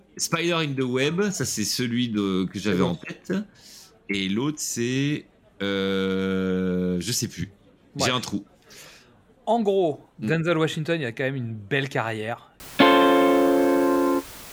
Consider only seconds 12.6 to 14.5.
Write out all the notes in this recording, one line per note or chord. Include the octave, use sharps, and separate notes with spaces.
C#4 F4 A4 C5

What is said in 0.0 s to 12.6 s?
Spider in the Web, ça c'est celui de, que j'avais en tête. Et l'autre c'est, euh, je sais plus. J'ai un trou. En gros, Mm. Denzel Washington, il a quand même une belle carrière.